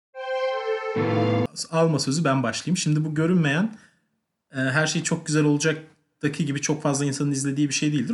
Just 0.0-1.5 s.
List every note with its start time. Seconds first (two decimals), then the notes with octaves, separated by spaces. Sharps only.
0.13 C5 G5 C6
0.49 A4
0.96 A2 D#3 B3 F5